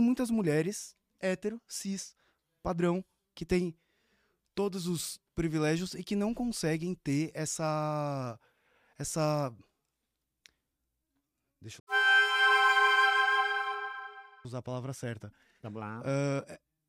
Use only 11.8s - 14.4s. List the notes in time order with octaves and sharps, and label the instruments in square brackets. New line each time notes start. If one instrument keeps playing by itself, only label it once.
[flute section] G#4 G5 C6 E6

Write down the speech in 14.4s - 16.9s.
eu usar a palavra certa. Vamos lá. Ah,